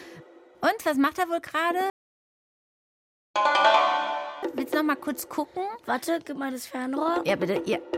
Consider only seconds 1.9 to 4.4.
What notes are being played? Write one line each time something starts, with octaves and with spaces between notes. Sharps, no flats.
G#3
D4
G3
A3
D3